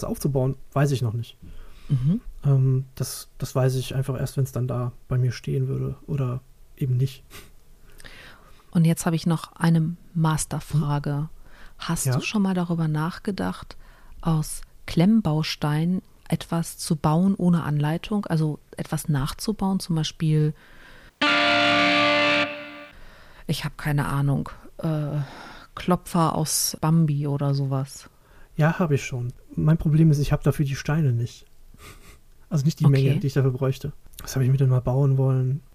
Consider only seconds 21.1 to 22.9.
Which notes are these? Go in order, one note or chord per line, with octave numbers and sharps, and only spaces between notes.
D4 F5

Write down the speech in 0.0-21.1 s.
aufzubauen, weiß ich noch nicht. Mhm. Ähm, das, das weiß ich einfach erst, wenn es dann da bei mir stehen würde oder eben nicht. Und jetzt habe ich noch eine Masterfrage. Hast Ja. du schon mal darüber nachgedacht, aus Klemmbausteinen etwas zu bauen ohne Anleitung, also etwas nachzubauen, zum Beispiel,